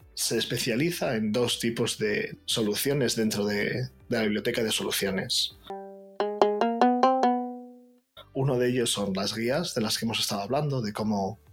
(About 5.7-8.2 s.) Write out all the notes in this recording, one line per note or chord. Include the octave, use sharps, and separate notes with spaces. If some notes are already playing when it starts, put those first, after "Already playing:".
Already playing: G3
G#3
G#3
A#3
B3
C4
B3